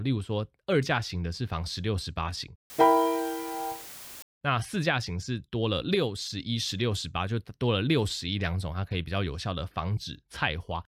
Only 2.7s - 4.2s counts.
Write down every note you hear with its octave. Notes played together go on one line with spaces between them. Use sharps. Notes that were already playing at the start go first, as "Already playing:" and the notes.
E4 A#4 G5 B5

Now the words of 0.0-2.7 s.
例如说二价型的是防十六、十八型，